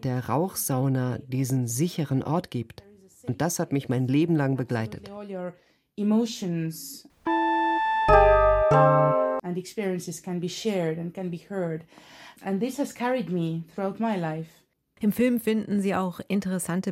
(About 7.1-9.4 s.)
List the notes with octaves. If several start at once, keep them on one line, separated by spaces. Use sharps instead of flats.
E4 A5
G1 G4 G#4 D#5
D3 C4 A4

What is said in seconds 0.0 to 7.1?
der Rauchsauna diesen sicheren Ort gibt. Und das hat mich mein Leben lang begleitet. Emotions